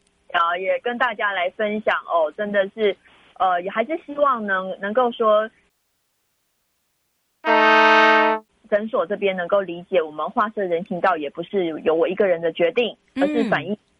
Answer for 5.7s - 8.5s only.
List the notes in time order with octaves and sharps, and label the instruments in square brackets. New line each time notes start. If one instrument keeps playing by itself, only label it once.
[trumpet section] A3 D#4